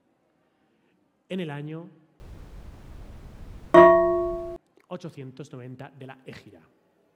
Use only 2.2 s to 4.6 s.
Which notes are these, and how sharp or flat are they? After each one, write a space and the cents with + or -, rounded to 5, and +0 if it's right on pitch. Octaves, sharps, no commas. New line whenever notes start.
F4 +10 E5 +15 C#6 +0